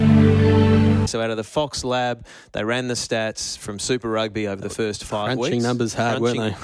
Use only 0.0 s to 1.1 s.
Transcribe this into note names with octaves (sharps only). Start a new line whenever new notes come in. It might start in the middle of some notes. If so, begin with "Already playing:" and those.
Already playing: G2 D3 A3
A4
G2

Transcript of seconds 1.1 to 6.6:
So out of the Fox lab, they ran the stats from Super Rugby over the first five Crunching weeks. numbers hard, weren't crunching, they?